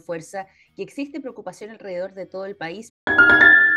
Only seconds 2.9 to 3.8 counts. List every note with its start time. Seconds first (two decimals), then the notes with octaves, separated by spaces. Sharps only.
3.07 G#6
3.18 F6
3.30 G#6
3.41 A6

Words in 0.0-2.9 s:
fuerza y existe preocupación alrededor de todo el país